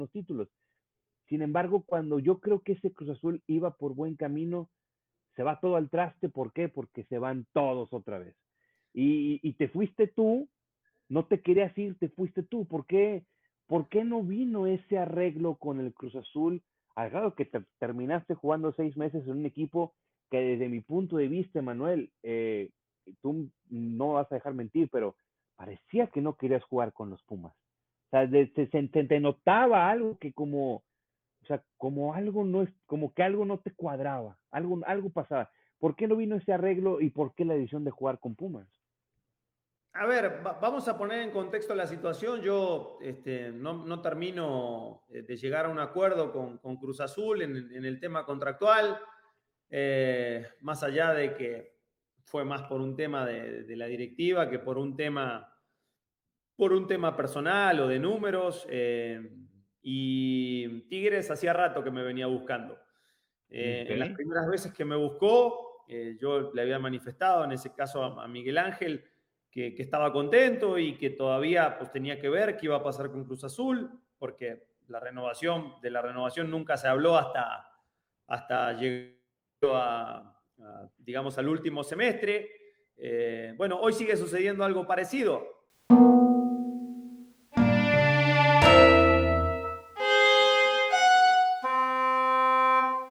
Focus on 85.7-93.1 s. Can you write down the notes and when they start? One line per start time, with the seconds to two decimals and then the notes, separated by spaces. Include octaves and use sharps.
85.90 A#3 B3
87.57 A#2 G3 A#3 D4
87.93 C#3
88.62 E2 C4 E4 A#4 E5
89.99 G#4 C5
90.91 F#5
91.63 C4